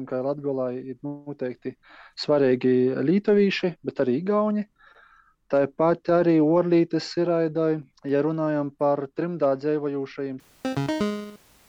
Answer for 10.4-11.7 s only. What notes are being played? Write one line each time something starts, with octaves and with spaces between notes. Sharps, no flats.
C4
C#3
D#4
G#3